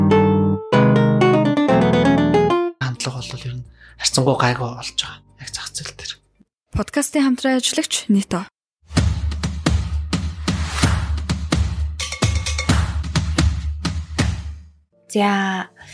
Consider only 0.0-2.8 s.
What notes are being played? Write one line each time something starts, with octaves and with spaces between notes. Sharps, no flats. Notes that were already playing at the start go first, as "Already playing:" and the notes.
Already playing: G2 D#3 G3
A4
C3 D#3 G#3 B4
A#4
F#4
D#4
D4
D4
E2 B2 F#3 A3 C4
B3
B3
C#4
D4
G#4
F4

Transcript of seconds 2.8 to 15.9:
хандлага бол ер нь харцангуй гайгүй болж байгаа. Яг зах зээл дээр. Подкастын хамтран ажиллагч Нито. За